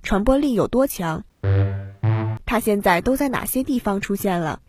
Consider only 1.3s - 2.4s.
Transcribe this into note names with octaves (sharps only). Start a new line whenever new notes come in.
G2
A2